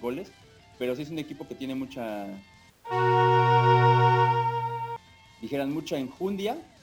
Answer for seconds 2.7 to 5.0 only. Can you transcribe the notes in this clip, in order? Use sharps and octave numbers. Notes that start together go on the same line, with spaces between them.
B2 F#4 A#4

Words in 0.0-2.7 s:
goles pero sí es un equipo que tiene mucha,